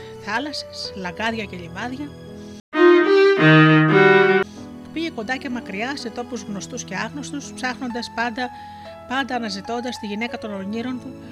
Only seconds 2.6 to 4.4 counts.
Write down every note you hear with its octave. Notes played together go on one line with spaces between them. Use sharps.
D#4 F4
G4
D#3 D#4
G3 F#4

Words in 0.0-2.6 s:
θάλασσες, λαγκάδια και λιβάδια,